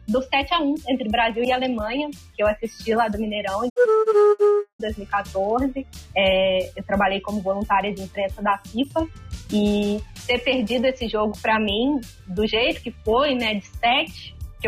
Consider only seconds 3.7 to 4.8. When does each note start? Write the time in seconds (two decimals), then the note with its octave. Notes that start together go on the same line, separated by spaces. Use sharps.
3.77 B4
3.86 A4
4.06 A4
4.13 G#4
4.40 G#4